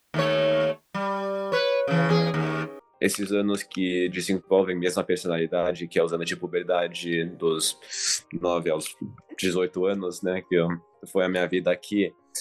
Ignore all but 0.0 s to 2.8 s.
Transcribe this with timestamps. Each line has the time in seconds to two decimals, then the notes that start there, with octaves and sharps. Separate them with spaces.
0.14 D#2 A3 C#5
0.94 G3
1.52 B4 C#5
1.88 C#3 E3
2.09 E2 G#4
2.34 D#2